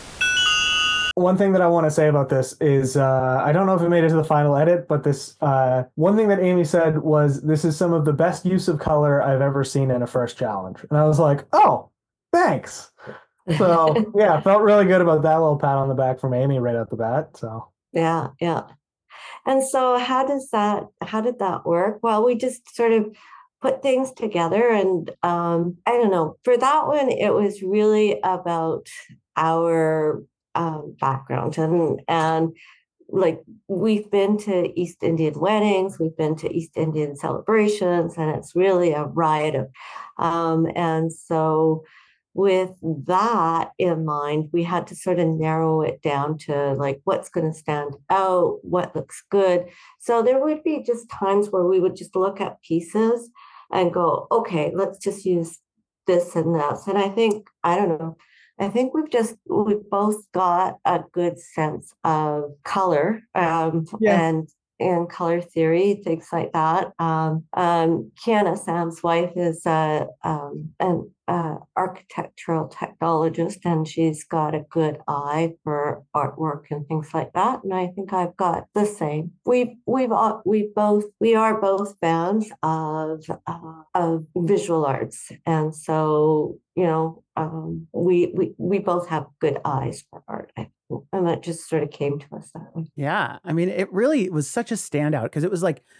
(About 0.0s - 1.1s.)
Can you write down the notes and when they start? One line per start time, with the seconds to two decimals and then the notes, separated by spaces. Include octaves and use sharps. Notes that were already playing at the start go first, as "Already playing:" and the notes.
0.21 F#6 E7
0.37 F#7
0.46 D#6 F7